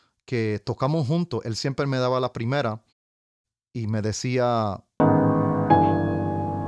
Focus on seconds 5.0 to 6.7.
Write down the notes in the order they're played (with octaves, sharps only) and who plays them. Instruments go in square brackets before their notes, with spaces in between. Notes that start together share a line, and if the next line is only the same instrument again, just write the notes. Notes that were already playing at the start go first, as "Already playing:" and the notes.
Already playing: [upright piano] A1 G#2 D#3 G#3 B3
G1 G2 E3 G#5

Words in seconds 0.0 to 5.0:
que tocamos juntos, él siempre me daba la primera y me decía,